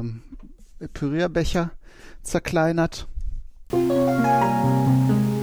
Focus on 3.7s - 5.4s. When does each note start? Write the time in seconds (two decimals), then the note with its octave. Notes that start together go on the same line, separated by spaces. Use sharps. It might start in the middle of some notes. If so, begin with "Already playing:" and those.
3.73 C3 F4
3.90 C#5
3.95 C3
4.08 F5
4.18 A#3
4.24 G#5
4.41 G3 A#5
4.64 C3
4.87 C3
5.09 G#3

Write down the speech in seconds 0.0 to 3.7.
einem Pürierbecher zerkleinert.